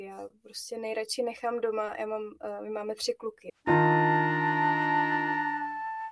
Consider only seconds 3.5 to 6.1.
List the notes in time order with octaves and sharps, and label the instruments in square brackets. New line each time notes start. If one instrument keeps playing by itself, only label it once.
[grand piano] D#3 D#4 F4 [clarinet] D4 [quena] A5 [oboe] A#5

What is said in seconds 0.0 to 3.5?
Já prostě nejradši nechám doma, já mám, eh, my máme tři kluky,